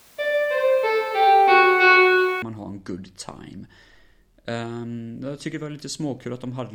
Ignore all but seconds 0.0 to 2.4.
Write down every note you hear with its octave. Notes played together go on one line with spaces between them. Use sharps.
D5
C5
A4
G4
F#4
F#4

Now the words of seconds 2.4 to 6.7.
man har en good time. Um, jag tycker det var lite småkul att de hade